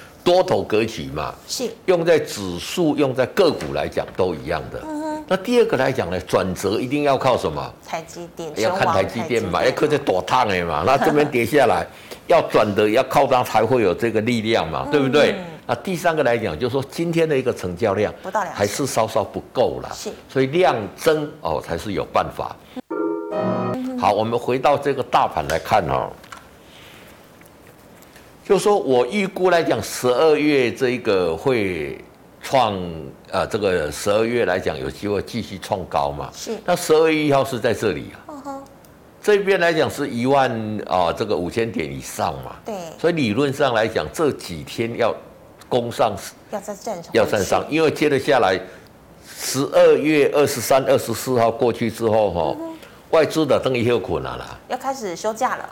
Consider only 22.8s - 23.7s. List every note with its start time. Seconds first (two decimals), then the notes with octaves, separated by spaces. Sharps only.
22.91 E4 G#4 B4
23.31 A#2 E3 F#3 G3 C4 D#5